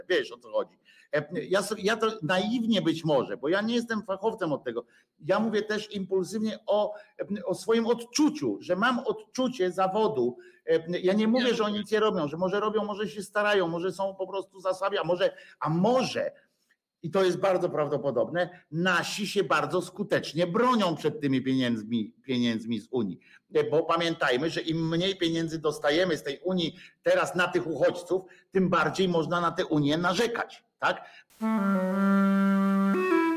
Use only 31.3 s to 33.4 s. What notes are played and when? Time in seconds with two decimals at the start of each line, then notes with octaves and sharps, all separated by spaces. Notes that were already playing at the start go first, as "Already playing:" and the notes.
31.41 A3
31.58 G3
31.75 F#3
31.92 G3
32.94 F#4
33.11 E4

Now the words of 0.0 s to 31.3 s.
Wiesz o co chodzi. Ja, ja to naiwnie być może, bo ja nie jestem fachowcem od tego. Ja mówię też impulsywnie o, o swoim odczuciu, że mam odczucie zawodu. Ja nie mówię, że oni nic nie robią, że może robią, może się starają, może są po prostu zasłabi, a może, a może i to jest bardzo prawdopodobne, nasi się bardzo skutecznie bronią przed tymi pieniędzmi, pieniędzmi z Unii. Bo pamiętajmy, że im mniej pieniędzy dostajemy z tej Unii teraz na tych uchodźców, tym bardziej można na tę Unię narzekać tak?